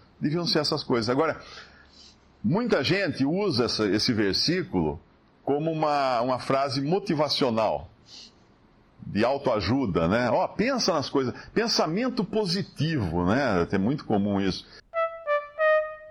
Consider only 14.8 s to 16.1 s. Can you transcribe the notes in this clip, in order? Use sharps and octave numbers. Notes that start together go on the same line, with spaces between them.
E5
D5
D#5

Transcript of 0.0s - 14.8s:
Deviam ser essas coisas. Agora, muita gente usa essa, esse versículo como uma, uma frase motivacional, de autoajuda, né? Ó, oh, pensa nas coisas, pensamento positivo, né? É muito comum isso.